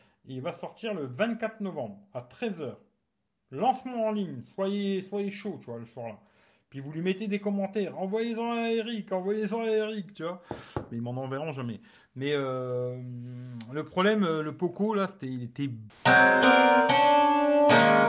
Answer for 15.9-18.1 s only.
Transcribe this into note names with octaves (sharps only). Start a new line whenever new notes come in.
F#3 G#3 C4
B3 C4 A#4 D5
C#4 D4
D#3 G#3 A#3 C#4